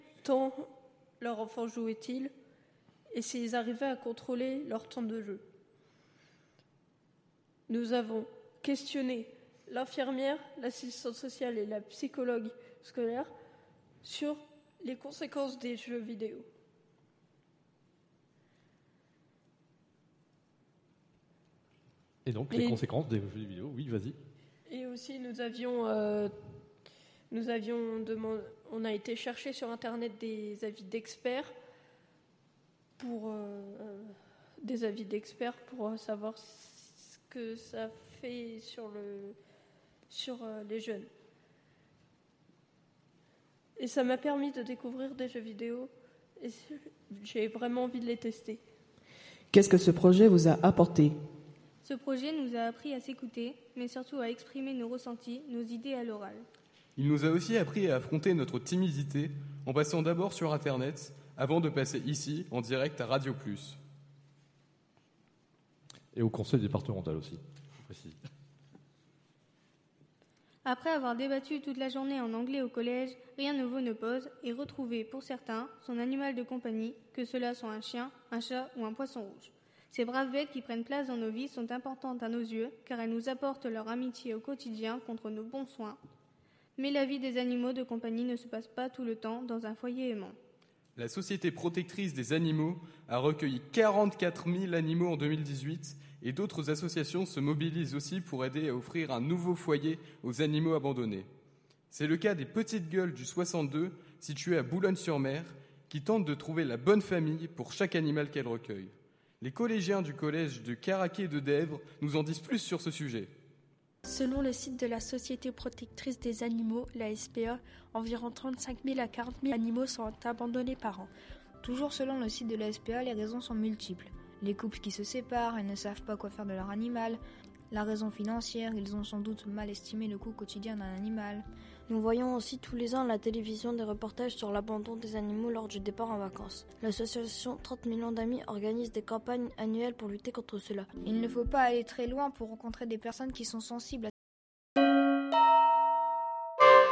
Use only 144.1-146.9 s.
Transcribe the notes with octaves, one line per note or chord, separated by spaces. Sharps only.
C#4 C#5 F5
E5 A#5
C5 D5 D6 C7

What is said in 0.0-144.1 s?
temps leur enfant jouait-il et s'ils arrivaient à contrôler leur temps de jeu. Nous avons questionné l'infirmière, l'assistante sociale et la psychologue scolaire sur les conséquences des jeux vidéo. Et donc, les conséquences des jeux vidéo, oui, vas-y. Et aussi, nous avions, euh, nous avions demandé, on a été chercher sur Internet des avis d'experts pour euh, des avis d'experts pour savoir ce que ça fait sur le sur euh, les jeunes. Et ça m'a permis de découvrir des jeux vidéo et j'ai vraiment envie de les tester. Qu'est-ce que ce projet vous a apporté? Ce projet nous a appris à s'écouter, mais surtout à exprimer nos ressentis, nos idées à l'oral. Il nous a aussi appris à affronter notre timidité en passant d'abord sur Internet avant de passer ici en direct à Radio Plus. Et au conseil départemental aussi, je précise. Après avoir débattu toute la journée en anglais au collège, rien ne vaut nos pauses et retrouver, pour certains, son animal de compagnie, que cela soit un chien, un chat ou un poisson rouge. Ces braves bêtes qui prennent place dans nos vies sont importantes à nos yeux, car elles nous apportent leur amitié au quotidien contre nos bons soins. Mais la vie des animaux de compagnie ne se passe pas tout le temps dans un foyer aimant. La Société protectrice des animaux a recueilli 44 000 animaux en 2018 et d'autres associations se mobilisent aussi pour aider à offrir un nouveau foyer aux animaux abandonnés. C'est le cas des Petites Gueules du 62, situées à Boulogne-sur-Mer, qui tentent de trouver la bonne famille pour chaque animal qu'elles recueillent. Les collégiens du collège de Caraquet de Dèvres nous en disent plus sur ce sujet. Selon le site de la Société protectrice des animaux, la SPA, environ 35 000 à 40 000 animaux sont abandonnés par an. Toujours selon le site de la SPA, les raisons sont multiples. Les couples qui se séparent et ne savent pas quoi faire de leur animal, la raison financière, ils ont sans doute mal estimé le coût quotidien d'un animal. Nous voyons aussi tous les ans à la télévision des reportages sur l'abandon des animaux lors du départ en vacances. L'association 30 millions d'amis organise des campagnes annuelles pour lutter contre cela. Il ne faut pas aller très loin pour rencontrer des personnes qui sont sensibles à